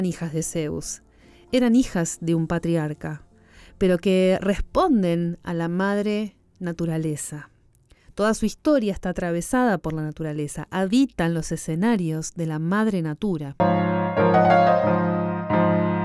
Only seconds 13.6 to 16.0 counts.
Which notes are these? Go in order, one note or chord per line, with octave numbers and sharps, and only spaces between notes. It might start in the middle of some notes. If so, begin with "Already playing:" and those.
Already playing: G#2 F3 C#5 F5
G#2 F3 A#4 C#5
D#5 F#5
F#5
C#5 F5
C5 D#5
G#2 F3
G#2 F3